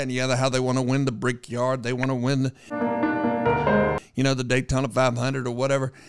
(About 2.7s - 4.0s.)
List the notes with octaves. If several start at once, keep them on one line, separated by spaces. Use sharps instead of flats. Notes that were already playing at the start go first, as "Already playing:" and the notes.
Already playing: A#3 D4
A#3
D4
A#3
D2 A#4
G#3 C5